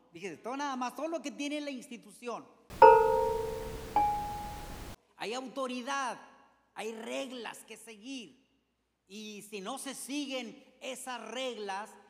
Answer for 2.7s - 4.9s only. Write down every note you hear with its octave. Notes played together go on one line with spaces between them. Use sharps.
A4 A#4 C5 A5 A#5
G#5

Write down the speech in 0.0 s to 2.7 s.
Dije, todo nada más, todo lo que tiene la institución.